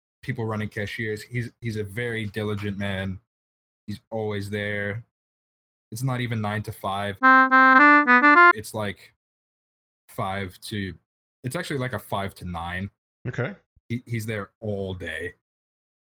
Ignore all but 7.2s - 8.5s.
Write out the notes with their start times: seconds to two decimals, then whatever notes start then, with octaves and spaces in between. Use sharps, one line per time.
7.23 C4
7.52 C4
7.74 C4
7.79 D4
8.07 B3
8.22 D4
8.35 F4